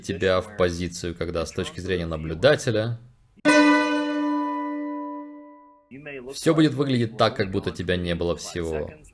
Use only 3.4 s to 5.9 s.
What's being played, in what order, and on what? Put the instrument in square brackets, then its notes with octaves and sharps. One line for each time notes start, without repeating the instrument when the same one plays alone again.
[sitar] D4 B4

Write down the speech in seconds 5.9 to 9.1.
все будет выглядеть так, как будто тебя не было всего